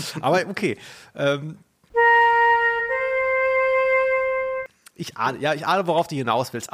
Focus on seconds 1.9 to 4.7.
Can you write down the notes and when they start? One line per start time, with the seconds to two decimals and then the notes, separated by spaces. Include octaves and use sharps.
1.95 A#4
2.89 C5